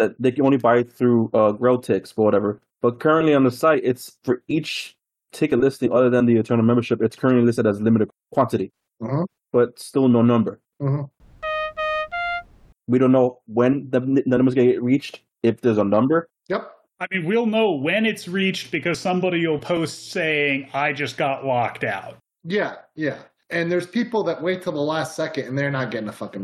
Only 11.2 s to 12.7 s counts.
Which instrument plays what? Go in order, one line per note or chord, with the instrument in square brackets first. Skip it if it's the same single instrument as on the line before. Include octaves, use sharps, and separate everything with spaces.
[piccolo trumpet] D#5
D#5
F5